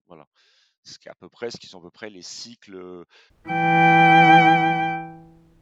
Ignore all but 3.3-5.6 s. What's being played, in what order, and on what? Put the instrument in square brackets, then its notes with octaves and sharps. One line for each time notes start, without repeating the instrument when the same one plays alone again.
[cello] E3 G5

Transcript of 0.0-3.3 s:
Voilà. Ce qui à peu près, ce qui sont à peu près les cycles